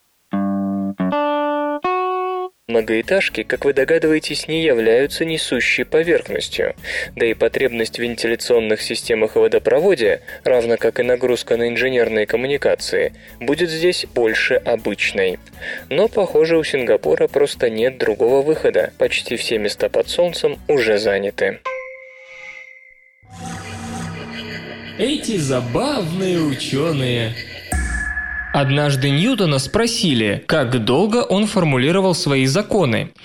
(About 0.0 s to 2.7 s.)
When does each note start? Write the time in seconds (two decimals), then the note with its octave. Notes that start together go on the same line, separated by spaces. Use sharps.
0.33 G2
1.00 F#2
1.12 D4
1.84 F#4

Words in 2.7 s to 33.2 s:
многоэтажки, как вы догадываетесь, не являются несущей поверхностью. Да и потребность в вентиляционных системах и водопроводе, равно как и нагрузка на инженерные коммуникации, будет здесь больше обычной. Но, похоже, у Сингапура просто нет другого выхода. Почти все места под солнцем уже заняты. Эти забавные ученые. Однажды Ньютона спросили, как долго он формулировал свои законы.